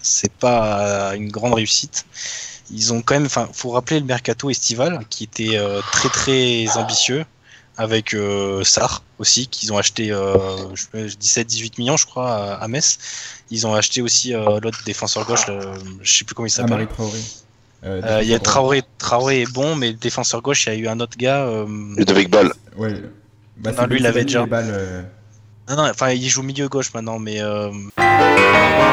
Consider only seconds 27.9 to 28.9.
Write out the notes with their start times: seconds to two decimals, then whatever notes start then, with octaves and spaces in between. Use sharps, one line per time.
27.98 G#1 F4 G5 B6
28.19 D4 A4 B4
28.37 G2 C#7 D#7
28.53 D#2 D#5
28.78 C#3 D#4 C6 D6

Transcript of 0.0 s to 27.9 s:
C'est pas une grande réussite. Ils ont quand même, enfin, faut rappeler le mercato estival qui était euh, très très ambitieux. avec euh, Sarr aussi, qu'ils ont acheté euh, 17-18 millions, je crois, à, Metz. Ils ont acheté aussi euh, l'autre défenseur gauche, je sais plus comment il s'appelle. Euh, il y a Traoré, Traoré est bon, mais défenseur gauche, il y a eu un autre gars. Euh... Ludovic Ball. Ouais. Bah, non, lui, il avait déjà. Non, non, enfin, il joue milieu gauche maintenant, mais euh,